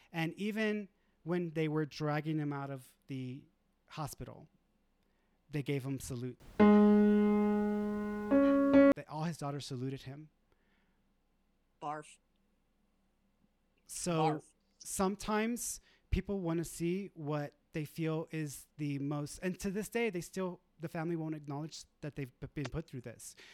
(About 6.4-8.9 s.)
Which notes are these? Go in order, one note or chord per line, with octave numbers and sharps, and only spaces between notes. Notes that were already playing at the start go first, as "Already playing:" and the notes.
G#3
C#4
C#4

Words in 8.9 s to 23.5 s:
They, all his daughters saluted him. Barf. So sometimes people want to see what they feel is the most, and to this day, they still the family won't acknowledge that they've been put through this.